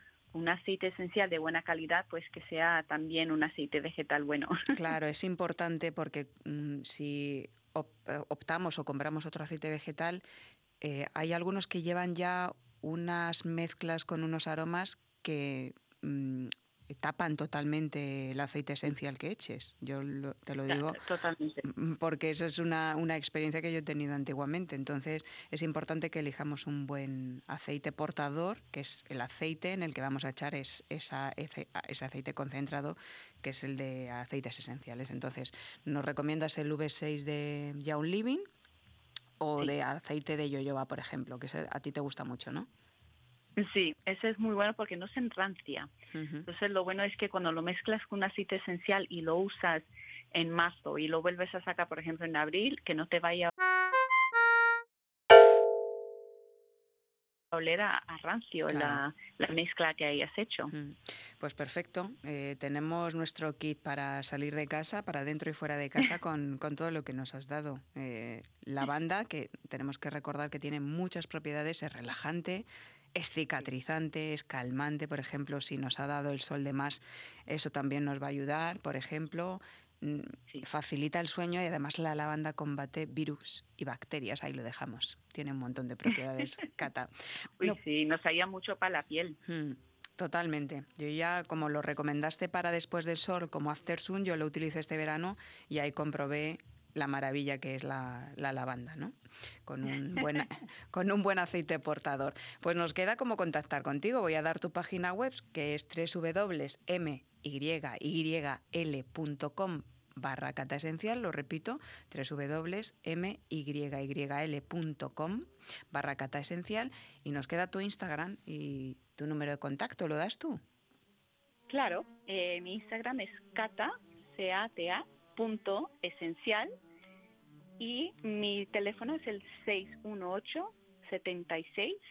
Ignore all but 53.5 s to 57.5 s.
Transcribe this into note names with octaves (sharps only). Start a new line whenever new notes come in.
F#4
C5
C6
A#4
G#4 A#4 C5 E5 F5 A5